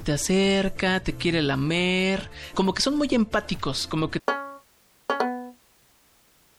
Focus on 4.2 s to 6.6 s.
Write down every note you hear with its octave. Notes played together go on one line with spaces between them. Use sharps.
C#4
C#4
B3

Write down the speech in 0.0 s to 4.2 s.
te acerca, te quiere lamer, como que son muy empáticos, como que